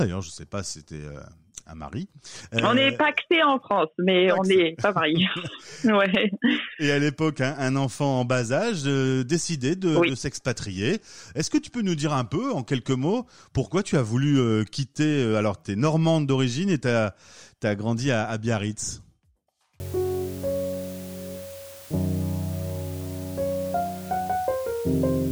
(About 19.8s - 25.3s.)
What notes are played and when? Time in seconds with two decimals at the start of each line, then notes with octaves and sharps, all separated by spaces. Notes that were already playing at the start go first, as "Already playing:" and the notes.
Already playing: F#2 C#3
19.94 F#4
20.43 C#5
21.90 F#2 D#3
23.38 C#5
23.74 F5
24.11 F#5
24.30 F#5
24.48 C5
24.66 A#4
24.85 F2 C3 D#3
25.03 C5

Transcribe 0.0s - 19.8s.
d'ailleurs. Je sais pas, si c'était euh, un mari. On Euh, est paxé en France, mais on n'est pas mariés. ouais. Et à l'époque, un, un enfant en bas âge euh, décidait de, Oui. de s'expatrier. Est-ce que tu peux nous dire un peu, en quelques mots, pourquoi tu as voulu euh, quitter euh, Alors, tu es normande d'origine et tu as, grandi à, à Biarritz?